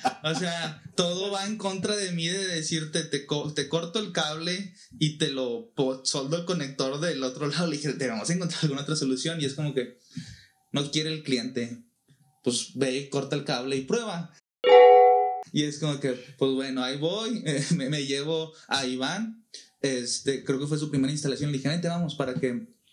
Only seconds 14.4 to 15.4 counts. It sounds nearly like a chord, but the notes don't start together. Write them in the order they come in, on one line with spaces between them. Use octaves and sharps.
B4 G#4 G#5 F#5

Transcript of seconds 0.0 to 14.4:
O sea, todo va en contra de mí de decirte, te, te corto el cable y te lo soldo el conector del otro lado. Le dije, te vamos a encontrar alguna otra solución. Y es como que no quiere el cliente pues ve, corta el cable y prueba.